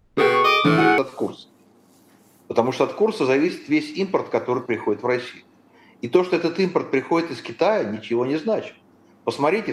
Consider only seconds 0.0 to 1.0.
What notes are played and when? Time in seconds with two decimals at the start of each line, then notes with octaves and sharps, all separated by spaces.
0.18 B2 G#4 A4 G5
0.31 C#6
0.44 D#5 D6
0.65 A2 E3 D4
0.77 E4 F#4 G#4 F#5